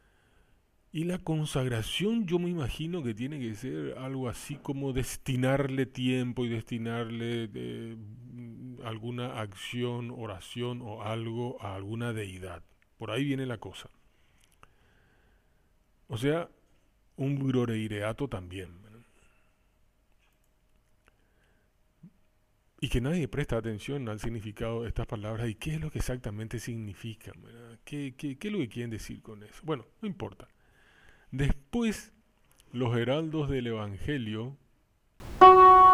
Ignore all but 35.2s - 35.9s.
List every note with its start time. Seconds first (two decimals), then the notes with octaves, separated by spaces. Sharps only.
35.41 F#4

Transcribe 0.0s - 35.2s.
Y la consagración yo me imagino que tiene que ser algo así como destinarle tiempo y destinarle eh, alguna acción, oración o algo a alguna deidad. Por ahí viene la cosa. O sea, un gloreireato también. Y que nadie presta atención al significado de estas palabras y qué es lo que exactamente significan, ¿Qué, qué, qué es lo que quieren decir con eso? Bueno, no importa. Después, los heraldos del Evangelio,